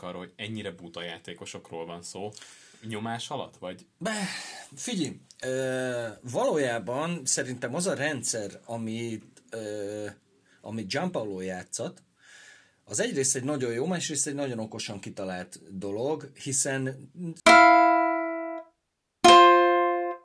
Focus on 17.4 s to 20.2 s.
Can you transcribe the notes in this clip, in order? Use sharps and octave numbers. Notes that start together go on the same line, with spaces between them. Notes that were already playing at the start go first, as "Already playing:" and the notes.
E4 F5
F4 C5